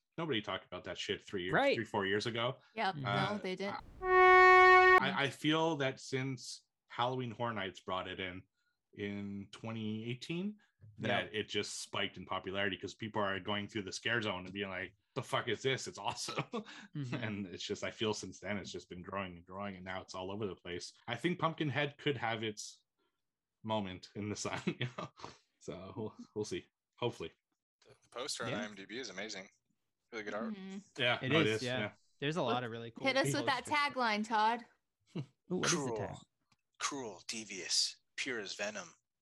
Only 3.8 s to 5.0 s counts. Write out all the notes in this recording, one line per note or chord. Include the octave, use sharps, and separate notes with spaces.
F#4